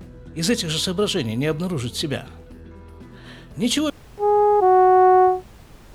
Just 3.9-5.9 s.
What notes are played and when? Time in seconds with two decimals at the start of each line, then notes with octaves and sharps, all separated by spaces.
4.20 G#4
4.62 F#4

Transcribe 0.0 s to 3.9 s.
Из этих же соображений не обнаружить себя. Ничего